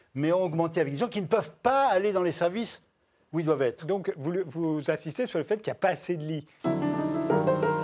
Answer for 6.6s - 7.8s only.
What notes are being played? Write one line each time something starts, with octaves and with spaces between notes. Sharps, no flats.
F2 D3 F#3 E4
D4
D4
D#4
E4
G2 D#3 F#3 A#4
C5
A#4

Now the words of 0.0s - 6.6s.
mais ont augmenté avec des gens qui ne peuvent pas aller dans les services où ils doivent être. Donc vous, vous insistez sur le fait qu'il n'y a pas assez de lits.